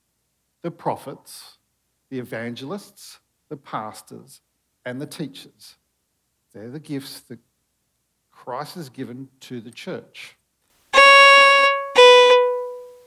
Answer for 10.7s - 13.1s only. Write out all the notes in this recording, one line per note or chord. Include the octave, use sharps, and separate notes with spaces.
C#5
B4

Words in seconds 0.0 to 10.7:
the prophets, the evangelists, the pastors, and the teachers. They're the gifts that Christ has given to the church.